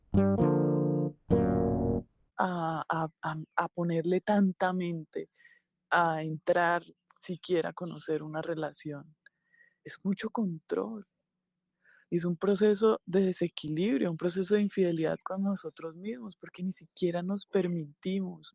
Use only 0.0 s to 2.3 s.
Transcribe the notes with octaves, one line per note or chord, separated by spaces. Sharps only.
G2 G3
D3 F3 A#3
D1 F#2 A#2 A#3